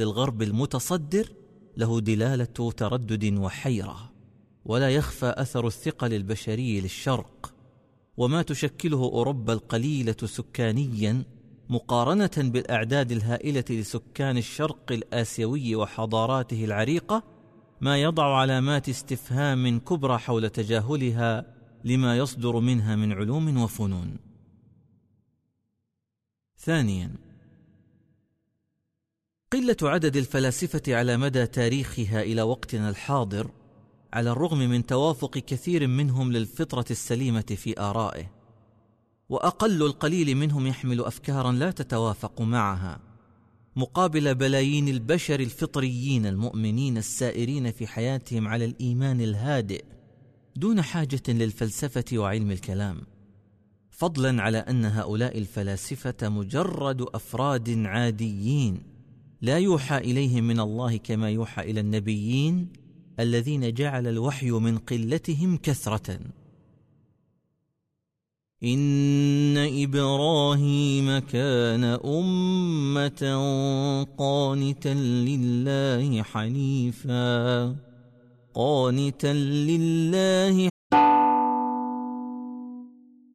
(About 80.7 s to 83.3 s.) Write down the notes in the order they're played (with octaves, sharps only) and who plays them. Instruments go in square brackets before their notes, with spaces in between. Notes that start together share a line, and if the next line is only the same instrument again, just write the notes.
[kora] B3 D4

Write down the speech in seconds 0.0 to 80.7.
الغرب المتصدر له دلالة تردد وحيرة. ولا يخفى أثر الثقل البشري للشرق وما تشكله أوروبا القليلة سكانيا مقارنة بالأعداد الهائلة لسكان الشرق الآسيوي وحضاراته العريقة ما يضع علامات استفهام كبرى حول تجاهلها لما يصدر منها من علوم وفنون. ثانيا قلة عدد الفلاسفة على مدى تاريخها إلى وقتنا الحاضر على الرغم من توافق كثير منهم للفطرة السليمة في آرائه. وأقل القليل منهم يحمل افكارا لا تتوافق معها مقابل بلايين البشر الفطريين المؤمنين السائرين في حياتهم على الإيمان الهادئ دون حاجة للفلسفة وعلم الكلام فضلا على أن هؤلاء الفلاسفة مجرد أفراد عاديين لا يوحى إليهم من الله كما يوحى إلى النبيين الذين جعل الوحي من قلتهم كثرة. إن إبراهيم كان أمة قانتا لله حنيفا قانتا لله